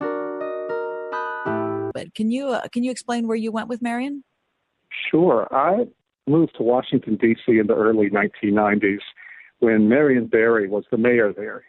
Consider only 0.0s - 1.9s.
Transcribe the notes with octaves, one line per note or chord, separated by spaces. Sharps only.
D4 F#4 A#4
D#5
A#4
A5 B5 D#6 F#6 G6
A2 A3 E4 G4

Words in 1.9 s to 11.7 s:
bit. Can you uh, can you explain where you went with Marion? Sure. I moved to Washington D.C. in the early 1990s when Marion Barry was the mayor there.